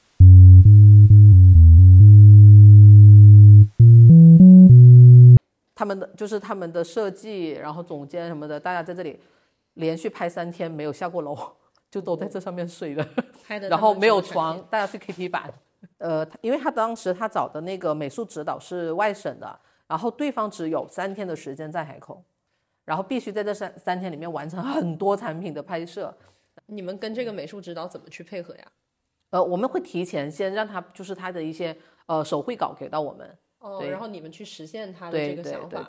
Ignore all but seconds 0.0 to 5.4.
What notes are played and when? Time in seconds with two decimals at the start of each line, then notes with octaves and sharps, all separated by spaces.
0.20 F#2
0.65 G#2
1.10 G#2
1.32 F#2
1.55 E2
1.78 F#2
2.00 G#2
3.80 A#2
4.10 E3
4.40 F#3
4.69 B2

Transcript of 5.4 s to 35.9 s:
他们的就是他们的设计，然后总监什么的，大家在这里连续拍三天没有下过楼，就都在这上面睡了。拍的，然后没有床，，大家睡 KT 板。呃，他因为他当时他找的那个美术指导是外省的，然后对方只有三天的时间在海口，然后必须在这三三天里面完成很多产品的拍摄。你们跟这个美术指导怎么去配合呀？呃，我们会提前先让他就是他的一些呃手绘稿给到我们，哦，对然后你们去实现他的对对这个想法。